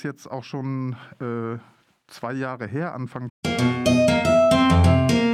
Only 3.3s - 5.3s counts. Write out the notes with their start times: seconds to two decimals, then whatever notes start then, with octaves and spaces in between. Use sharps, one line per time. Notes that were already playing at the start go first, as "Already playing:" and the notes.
3.45 A#3
3.58 B2
3.86 D#5
4.08 A#3
4.25 E5
4.51 C4
4.70 F2
4.84 C3
5.09 A#3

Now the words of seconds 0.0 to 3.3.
jetzt auch schon zwei Jahre her, Anfang